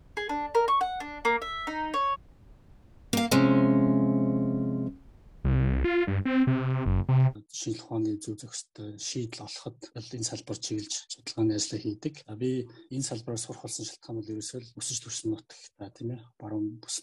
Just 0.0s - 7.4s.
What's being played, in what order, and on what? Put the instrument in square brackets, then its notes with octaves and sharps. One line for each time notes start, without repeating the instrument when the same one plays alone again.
[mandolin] G#4
D4
A#4
C#6
F#5
D4
A#3
E5
D#4
C#5
[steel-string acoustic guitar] A#3 F5
C3 F3 G#3 C#4
[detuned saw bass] C2
F4
G2
C4
C3
F#1
C3